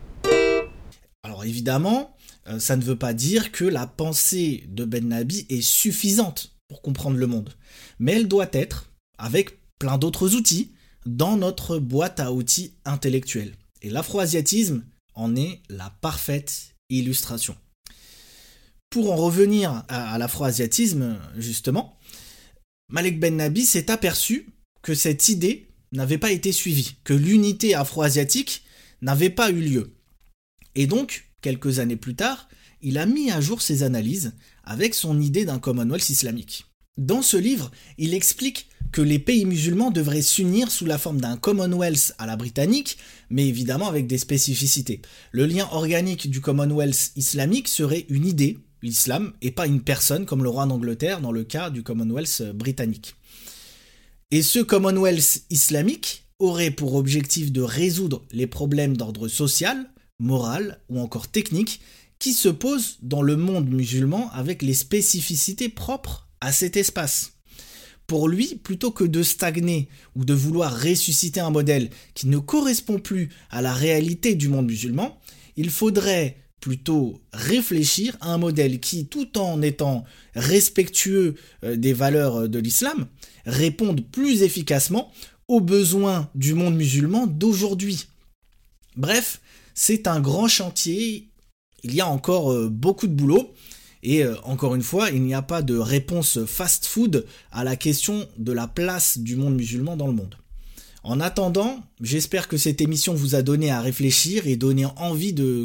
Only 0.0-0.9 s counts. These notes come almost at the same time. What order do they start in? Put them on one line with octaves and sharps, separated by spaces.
G4 A#4 E4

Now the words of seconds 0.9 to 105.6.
Alors évidemment, euh, ça ne veut pas dire que la pensée de Ben Nabi est suffisante pour comprendre le monde, mais elle doit être, avec plein d'autres outils, dans notre boîte à outils intellectuelle. Et l'afroasiatisme en est la parfaite illustration. Pour en revenir à, l'afro-asiatisme, justement, Malek Ben Nabi s'est aperçu que cette idée n'avait pas été suivie, que l'unité afro-asiatique n'avait pas eu lieu. Et donc, quelques années plus tard, il a mis à jour ses analyses avec son idée d'un Commonwealth islamique. Dans ce livre, il explique que les pays musulmans devraient s'unir sous la forme d'un Commonwealth à la britannique, mais évidemment avec des spécificités. Le lien organique du Commonwealth islamique serait une idée, l'islam, et pas une personne comme le roi d'Angleterre dans le cas du Commonwealth britannique. Et ce Commonwealth islamique aurait pour objectif de résoudre les problèmes d'ordre social, moral ou encore technique qui se posent dans le monde musulman avec les spécificités propres à cet espace. Pour lui, plutôt que de stagner ou de vouloir ressusciter un modèle qui ne correspond plus à la réalité du monde musulman, il faudrait plutôt réfléchir à un modèle qui, tout en étant respectueux euh, des valeurs euh, de l'islam, réponde plus efficacement aux besoins du monde musulman d'aujourd'hui. Bref, c'est un grand chantier, il y a encore euh, beaucoup de boulot, et encore une fois, il n'y a pas de réponse fast-food à la question de la place du monde musulman dans le monde. En attendant, j'espère que cette émission vous a donné à réfléchir et donné envie de